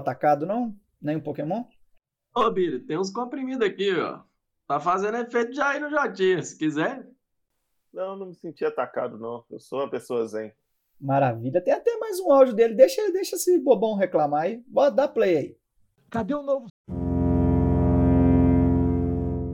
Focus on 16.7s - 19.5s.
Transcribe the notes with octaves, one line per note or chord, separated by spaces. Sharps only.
C2 F2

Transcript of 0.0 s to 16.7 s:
atacado, não? Nem um Pokémon? Ô, Bira, tem uns comprimidos aqui, ó. Tá fazendo efeito já aí no Jotinha, se quiser. Não, não me senti atacado, não. Eu sou uma pessoa zen. Maravilha. Tem até mais um áudio dele. Deixa, deixa esse bobão reclamar aí. Bota, dá play aí. Cadê o novo